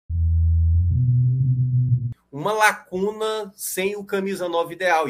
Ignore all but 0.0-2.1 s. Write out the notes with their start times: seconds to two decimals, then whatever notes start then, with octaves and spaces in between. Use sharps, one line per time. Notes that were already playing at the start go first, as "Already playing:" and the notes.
0.10 E2
0.75 F2
0.91 B2
1.08 B2
1.24 C3
1.40 B2
1.56 B2
1.73 B2
1.89 A#2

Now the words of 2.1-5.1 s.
uma lacuna sem o camisa 9 ideal.